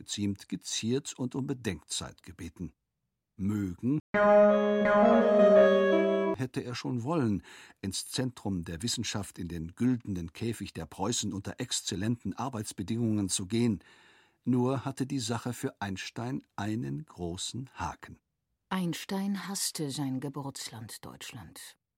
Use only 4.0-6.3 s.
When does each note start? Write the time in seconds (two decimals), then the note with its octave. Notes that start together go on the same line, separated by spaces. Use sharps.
4.14 G#3 D#5
4.49 C#5
4.85 G#3 D#5
5.02 A#3 E5
5.12 C#5
5.20 G#3 D#5
5.38 G3 D#5
5.56 C#5
5.92 E4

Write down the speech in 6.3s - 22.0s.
hätte er schon wollen, ins Zentrum der Wissenschaft in den güldenen Käfig der Preußen unter exzellenten Arbeitsbedingungen zu gehen, nur hatte die Sache für Einstein einen großen Haken. Einstein hasste sein Geburtsland Deutschland.